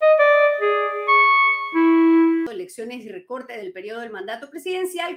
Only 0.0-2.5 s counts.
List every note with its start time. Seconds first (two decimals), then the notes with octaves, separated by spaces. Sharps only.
0.02 D#5
0.19 D5
0.61 G#4
1.09 C#6
1.75 E4